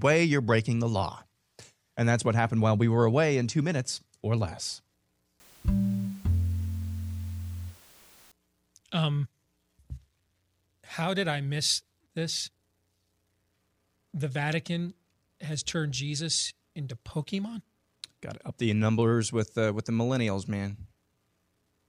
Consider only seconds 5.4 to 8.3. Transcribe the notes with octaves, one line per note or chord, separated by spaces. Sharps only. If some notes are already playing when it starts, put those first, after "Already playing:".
A2 G3
F2 A3